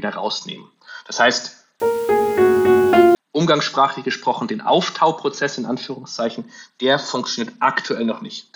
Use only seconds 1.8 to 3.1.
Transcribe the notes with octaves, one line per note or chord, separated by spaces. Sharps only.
A#4
G#4
F#4
F#4
F4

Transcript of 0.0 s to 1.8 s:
wieder rausnehmen. Das heißt,